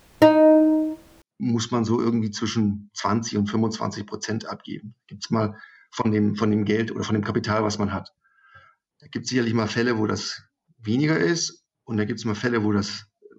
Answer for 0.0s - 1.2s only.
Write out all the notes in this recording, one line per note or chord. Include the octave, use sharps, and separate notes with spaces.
D#4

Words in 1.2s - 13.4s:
muss man so irgendwie zwischen 20 und 25 Prozent abgeben. Gibt's mal von dem, von dem Geld oder von dem Kapital, was man hat. Da gibt es sicherlich mal Fälle, wo das weniger ist und da gibt es mal Fälle, wo das